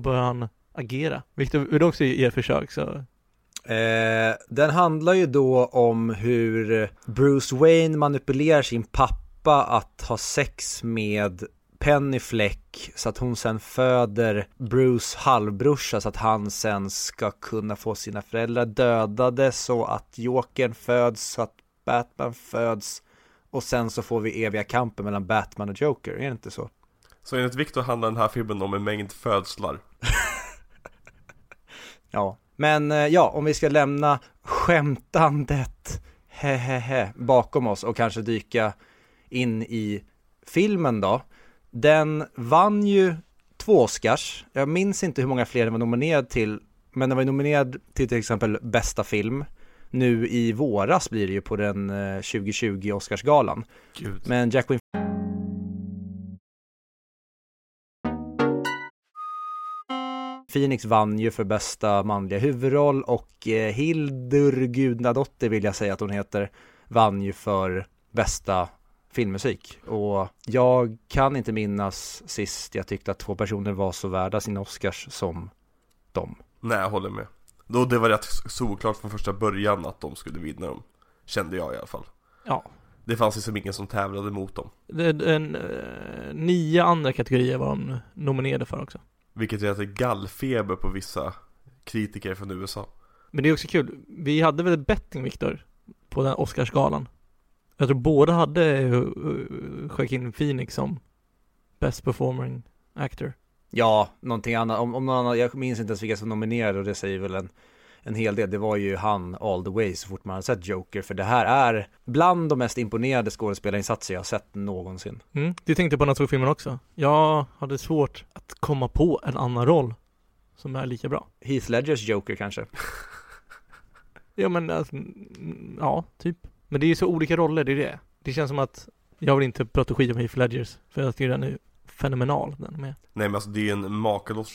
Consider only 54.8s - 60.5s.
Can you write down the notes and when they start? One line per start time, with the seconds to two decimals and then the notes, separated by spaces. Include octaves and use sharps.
54.94 F#2 G#3 G#4 D#5 G5
58.05 D#2 B3 D#4
58.39 C#3 B3 D4 F#4 A#4 C#5
58.65 A#5 B5 F#6 B6
59.16 D#6
59.90 C4 F#5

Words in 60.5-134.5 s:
Phoenix vann ju för bästa manliga huvudroll och eh, Hildur Gudnadotter vill jag säga att hon heter vann ju för bästa filmmusik. Och jag kan inte minnas sist jag tyckte att två personer var så värda sina Oscars som de. Nej, jag håller med. Då det var rätt solklart från första början att de skulle vinna dem. Kände jag i alla fall. Ja. Det fanns liksom ingen som tävlade mot dem. Det, en, eh, nio andra kategorier var de nominerade för också. Vilket är att det är gallfeber på vissa kritiker från USA. Men det är också kul. Vi hade väl ett betting Viktor på den Oscarsgalan. Jag tror båda hade uh, uh, Joaquin Phoenix som Best Performing Actor. Ja, någonting annat. Om, om någon annan, jag minns inte ens vilka som nominerade och det säger väl en, en hel del. Det var ju han all the way så fort man har sett Joker. För det här är bland de mest imponerande skådespelarinsatser jag har sett någonsin. Mm. Du tänkte på den här två filmen också. Jag hade svårt att komma på en annan roll som är lika bra. Heath Ledgers Joker kanske. Ja men alltså, ja, typ. Men det är ju så olika roller, det är det. Det känns som att jag vill inte prata skit om Heath Ledgers. För jag tycker den är fenomenal, den med. Nej men alltså det är en makalös